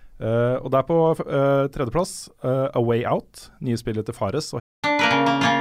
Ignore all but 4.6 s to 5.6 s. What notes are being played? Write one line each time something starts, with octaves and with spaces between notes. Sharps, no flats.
D4
A#3 A#4 B4
C#3
A#3
C#3 A#3 F4